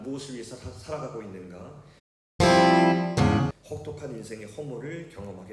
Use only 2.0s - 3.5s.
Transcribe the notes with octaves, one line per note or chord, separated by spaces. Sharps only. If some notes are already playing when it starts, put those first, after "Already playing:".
F3 G3 C4 E4
E2 G#2 C#3 D4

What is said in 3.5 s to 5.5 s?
혹독한 인생의 허물을 경험하게